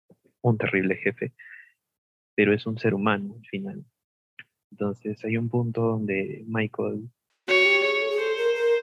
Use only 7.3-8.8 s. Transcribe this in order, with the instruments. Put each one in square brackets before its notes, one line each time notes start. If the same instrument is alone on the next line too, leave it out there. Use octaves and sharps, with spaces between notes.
[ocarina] F#4 [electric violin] C#5
[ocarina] G4
[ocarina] G#4 [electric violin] C#5
[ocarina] A4
G#4
[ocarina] A4 [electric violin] C5
[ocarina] A#4
A#4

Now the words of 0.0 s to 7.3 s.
un terrible jefe, pero es un ser humano al final. Entonces hay un punto donde Michael